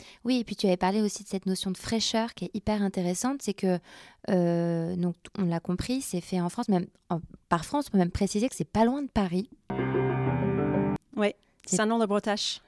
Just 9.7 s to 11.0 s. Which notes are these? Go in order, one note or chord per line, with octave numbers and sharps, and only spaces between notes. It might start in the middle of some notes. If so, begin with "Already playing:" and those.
Already playing: C2
C3
C3
C3
E2
G3
D3
G3